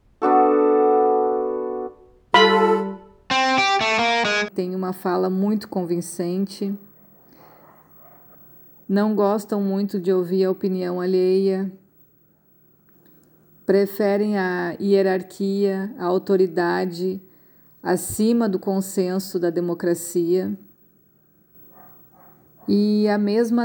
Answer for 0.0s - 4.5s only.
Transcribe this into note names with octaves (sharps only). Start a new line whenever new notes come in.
B3 D4 F#4 A4
G3 F4 A4 B5
C4
G4
A3
A#3
G#3